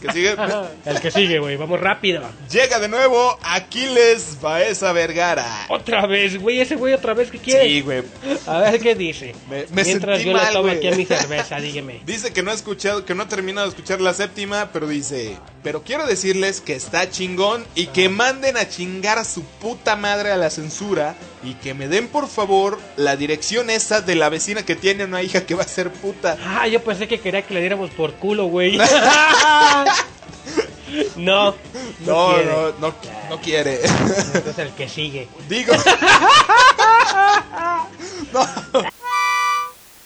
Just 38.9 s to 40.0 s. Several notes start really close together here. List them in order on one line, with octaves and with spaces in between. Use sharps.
B4 B5 D6